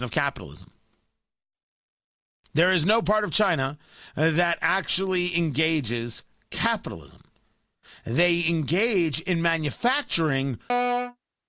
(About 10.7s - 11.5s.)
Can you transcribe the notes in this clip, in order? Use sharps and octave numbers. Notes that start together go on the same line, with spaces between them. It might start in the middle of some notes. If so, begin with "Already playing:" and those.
Already playing: B3